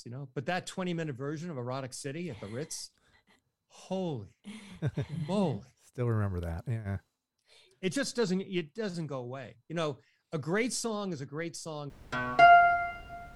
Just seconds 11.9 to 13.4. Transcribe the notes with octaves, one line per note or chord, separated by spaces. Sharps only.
B2
F5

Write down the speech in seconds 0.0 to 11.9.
you know. But that twenty-minute version of "Erotic City" at the Ritz, holy moly! Still remember that. Yeah. It just doesn't it doesn't go away. You know a great song is a great song